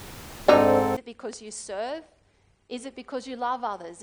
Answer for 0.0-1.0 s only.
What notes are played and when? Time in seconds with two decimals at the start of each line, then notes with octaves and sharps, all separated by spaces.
0.48 G#2 D3 C4 D#4 A4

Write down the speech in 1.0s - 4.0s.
it because you serve? Is it because you love others?